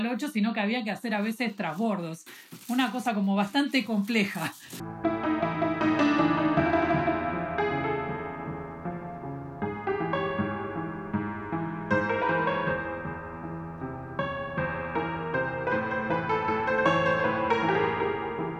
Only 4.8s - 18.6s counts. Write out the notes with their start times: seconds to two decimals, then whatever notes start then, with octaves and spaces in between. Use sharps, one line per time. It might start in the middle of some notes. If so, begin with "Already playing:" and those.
Already playing: A2 E3
5.04 A2 E4
5.23 D#4
5.42 E3 E4
5.62 E4
5.80 A2 D#4
5.99 D4
6.18 E3 D4
6.37 D#4
6.57 E2 E4
6.66 F4
6.73 E4
6.82 F4
6.90 E4
6.94 E2 F4
7.07 E4
7.33 F3
7.58 G#4
7.70 C#3
7.84 A4
8.09 E2
8.47 E2
8.85 F3
9.23 C#3
9.62 G#2 G#4
9.87 G4
10.00 E3
10.13 C#5
10.38 G#2
10.75 E3
11.14 G#2
11.52 E3
11.91 G#2 C5
12.09 A#4
12.22 B4
12.29 E3 C5
12.47 C#5
12.67 E2 C5
13.05 E2
13.43 E3
13.81 C3
14.19 E2 C#5
14.57 E2 C5
14.95 E3 A#4
15.33 C3 C5
15.67 B4
15.71 A2 C5
15.91 C5
16.10 E3 B4
16.29 A4
16.48 A2 A4
16.67 C5
16.78 C5
16.86 E3 C#5
17.06 C5
17.20 C5
17.24 A2 B4
17.50 A#4
17.63 E3
17.69 G4
17.75 G#4
18.00 A2 A#4
18.39 E3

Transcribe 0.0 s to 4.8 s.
8, sino que había que hacer a veces trasbordos, una cosa como bastante compleja.